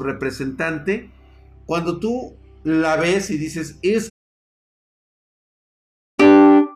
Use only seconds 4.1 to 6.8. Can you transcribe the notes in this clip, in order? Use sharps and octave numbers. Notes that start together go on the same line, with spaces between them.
D4 G4